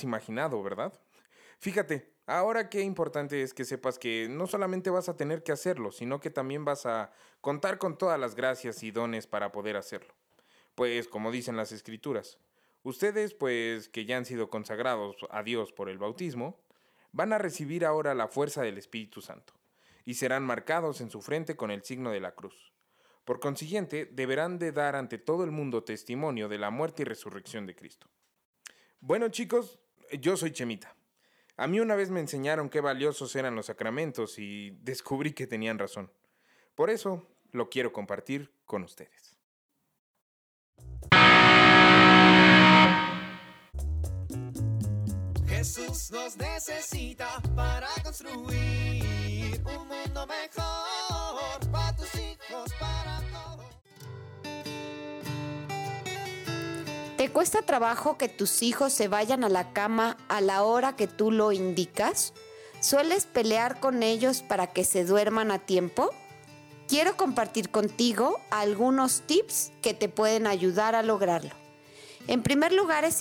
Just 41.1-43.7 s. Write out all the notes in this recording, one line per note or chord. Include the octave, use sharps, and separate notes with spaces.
F#3 D#4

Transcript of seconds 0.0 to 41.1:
imaginado, ¿verdad? Fíjate, ahora qué importante es que sepas que no solamente vas a tener que hacerlo, sino que también vas a contar con todas las gracias y dones para poder hacerlo. Pues como dicen las escrituras, ustedes pues que ya han sido consagrados a Dios por el bautismo, van a recibir ahora la fuerza del Espíritu Santo y serán marcados en su frente con el signo de la cruz. Por consiguiente, deberán de dar ante todo el mundo testimonio de la muerte y resurrección de Cristo. Bueno chicos, yo soy Chemita. A mí una vez me enseñaron qué valiosos eran los sacramentos y descubrí que tenían razón. Por eso lo quiero compartir con ustedes.